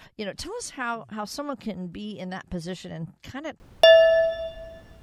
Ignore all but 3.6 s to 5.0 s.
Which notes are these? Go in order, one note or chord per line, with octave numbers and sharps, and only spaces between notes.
E5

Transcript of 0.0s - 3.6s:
you know, tell us how, how someone can be in that position and kind of